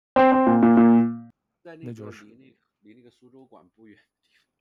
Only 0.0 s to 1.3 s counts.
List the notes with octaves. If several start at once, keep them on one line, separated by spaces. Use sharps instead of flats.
C4
C4
A#2
A#2
A#2